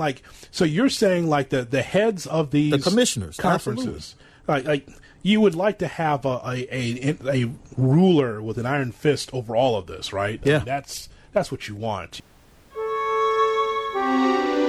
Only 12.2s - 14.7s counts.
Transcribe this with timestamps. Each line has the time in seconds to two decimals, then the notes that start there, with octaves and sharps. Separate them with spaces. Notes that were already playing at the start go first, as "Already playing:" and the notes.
12.76 A4 C#5
13.93 C4 F#4 G4 A#5
14.28 D4 B4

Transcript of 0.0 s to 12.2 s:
Like, so you're saying like the the heads of these the commissioners conferences, like, like you would like to have a, a a, a ruler with an iron fist over all of this, right? Yeah, I mean, that's that's what you want.